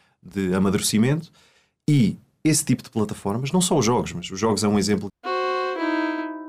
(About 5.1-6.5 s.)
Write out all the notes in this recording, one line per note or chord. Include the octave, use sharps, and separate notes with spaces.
F#4 C5
D#4 E4